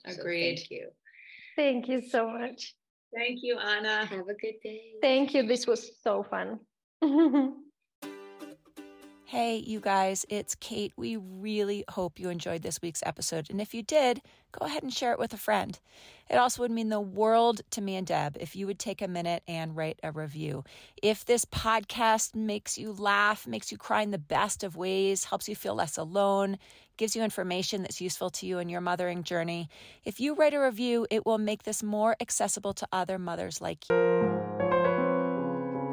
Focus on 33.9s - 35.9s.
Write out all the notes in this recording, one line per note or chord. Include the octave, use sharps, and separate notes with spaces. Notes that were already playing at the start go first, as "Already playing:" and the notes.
Already playing: F3 A#4 C5
G#2
F3 C#5
C5
B4 C#5
C4
C#3
C#3